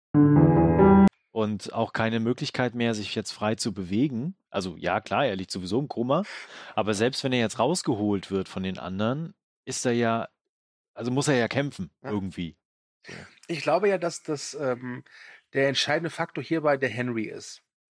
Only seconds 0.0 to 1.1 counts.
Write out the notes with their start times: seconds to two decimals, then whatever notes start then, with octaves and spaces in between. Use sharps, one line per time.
0.14 D3
0.36 E2
0.57 E2
0.79 G3